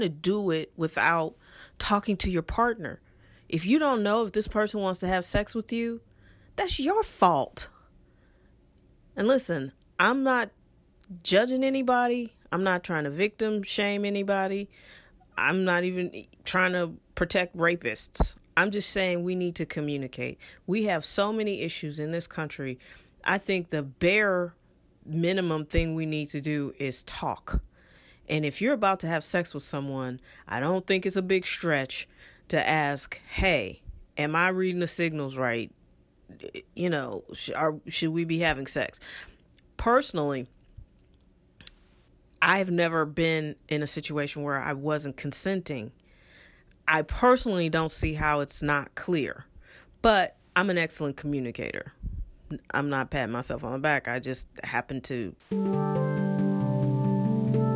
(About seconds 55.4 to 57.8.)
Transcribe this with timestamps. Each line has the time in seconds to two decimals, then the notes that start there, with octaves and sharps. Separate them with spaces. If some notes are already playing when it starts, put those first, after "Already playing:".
55.51 G3 A4
55.65 G4
55.73 D3 A4
55.95 D3 C5
56.16 G3 D4
56.39 G3 D4
56.60 C3
56.82 C3 D4
57.04 G3
57.25 A3
57.47 C3
57.54 A4